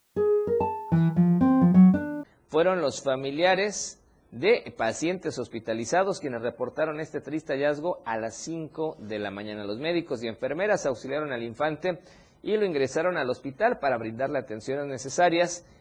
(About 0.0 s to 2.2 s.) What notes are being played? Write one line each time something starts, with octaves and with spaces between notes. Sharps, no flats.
G#4
A#4
A5
E3
F3
C4
F3
F#3
D4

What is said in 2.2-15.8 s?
Fueron los familiares de pacientes hospitalizados quienes reportaron este triste hallazgo a las 5 de la mañana. Los médicos y enfermeras auxiliaron al infante y lo ingresaron al hospital para brindarle atenciones necesarias,